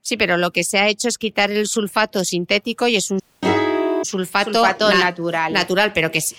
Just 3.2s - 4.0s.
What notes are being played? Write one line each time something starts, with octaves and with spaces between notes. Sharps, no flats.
D#4 E4 F#4 G#4 E5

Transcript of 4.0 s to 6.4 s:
sulfato, Sulfato natural. Natural, pero que sí.